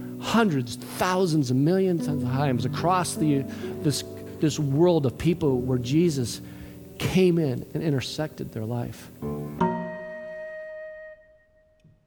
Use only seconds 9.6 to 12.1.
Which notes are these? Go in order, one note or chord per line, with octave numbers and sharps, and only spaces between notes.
F3 F#3 A#3 D#5 A#5